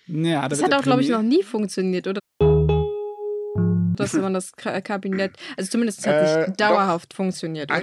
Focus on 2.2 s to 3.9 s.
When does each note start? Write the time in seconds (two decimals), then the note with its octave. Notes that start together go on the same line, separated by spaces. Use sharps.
2.41 D#2 D#3 G#4
2.69 G#4
3.55 G#2 F3